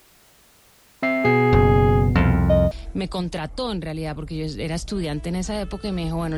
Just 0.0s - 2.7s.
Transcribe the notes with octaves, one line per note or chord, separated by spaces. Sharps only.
C4 E5 C7
B2 B3 G#4 C7
F#1
C2 F2
D#5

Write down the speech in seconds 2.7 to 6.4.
me contrató en realidad, porque yo era estudiante en esa época y me dijo, bueno,